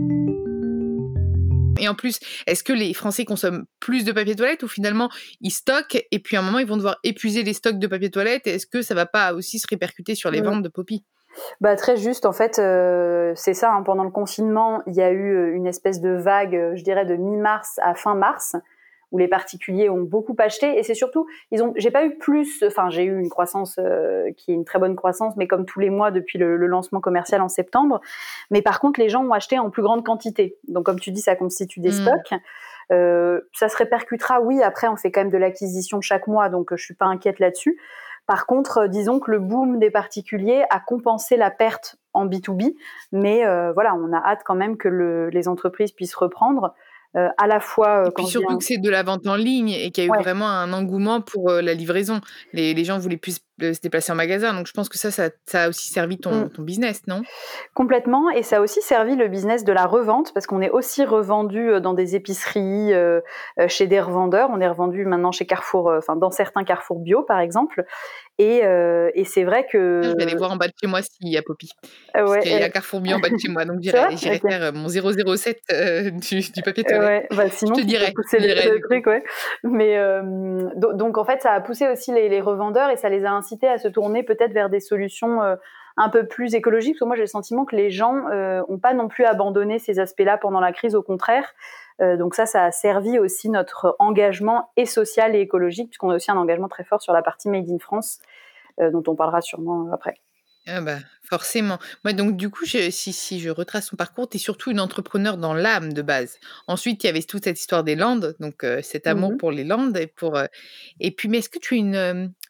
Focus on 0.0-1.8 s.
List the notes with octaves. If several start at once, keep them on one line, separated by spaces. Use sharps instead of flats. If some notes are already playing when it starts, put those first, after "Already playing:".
Already playing: C3 F3 D4
D4
G4
A#3
A#3
G4
C3
F2
F2
C3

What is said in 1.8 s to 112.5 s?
Et en plus, est-ce que les Français consomment plus de papier toilette ou finalement ils stockent et puis à un moment ils vont devoir épuiser les stocks de papier toilette? Est-ce que ça va pas aussi se répercuter sur les ventes de Poppy? Bah très juste en fait euh, c'est ça hein. pendant le confinement il y a eu euh, une espèce de vague je dirais de mi-mars à fin mars où les particuliers ont beaucoup acheté. Et c'est surtout ils ont j'ai pas eu plus enfin j'ai eu une croissance euh, qui est une très bonne croissance mais comme tous les mois depuis le, lancement commercial en septembre. Mais par contre les gens ont acheté en plus grande quantité. Donc comme tu dis ça constitue des mmh. stocks. Euh, ça se répercutera oui après on fait quand même de l'acquisition chaque mois donc je suis pas inquiète là-dessus. Par contre euh, disons que le boom des particuliers a compensé la perte en B2B mais euh, voilà on a hâte quand même que le, les entreprises puissent reprendre euh, à la fois. Euh, et puis surtout que c'est de la vente en ligne et qu'il y a eu vraiment un engouement pour euh, la livraison. Les, les gens voulaient plus se déplacer en magasin. Donc je pense que ça, ça, a aussi servi ton, mm. ton, business, non? Complètement. Et ça a aussi servi le business de la revente parce qu'on est aussi revendu dans des épiceries, chez des revendeurs. On est revendu maintenant chez Carrefour, enfin dans certains Carrefour bio par exemple. Et, et c'est vrai que. Je vais aller voir en bas de chez moi s'il y a Poppy. Parce qu'il y a Carrefour bio en bas de chez moi. Donc j'irai faire mon 007 du, du papier Ouais, bah, sinon, je te dirais. Pousser le, truc, ouais. Mais euh, donc en fait, ça a poussé aussi les, les, revendeurs et ça les a incités à se tourner peut-être vers des solutions euh, un peu plus écologiques. Parce que moi, j'ai le sentiment que les gens euh, ont pas non plus abandonné ces aspects-là pendant la crise, au contraire. Euh, donc ça, ça a servi aussi notre engagement et social et écologique, puisqu'on a aussi un engagement très fort sur la partie Made in France, dont on parlera sûrement après. Ah bah, forcément. Moi, donc, du coup, je, si, si je retrace son parcours, tu es surtout une entrepreneur dans l'âme de base. Ensuite, il y avait toute cette histoire des Landes, donc euh, cet amour mmh pour les Landes. Et, pour, euh, et puis, mais est-ce que tu as une,